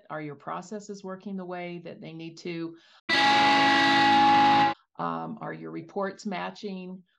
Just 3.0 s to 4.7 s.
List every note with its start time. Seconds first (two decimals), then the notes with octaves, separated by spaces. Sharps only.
3.10 C#4 E4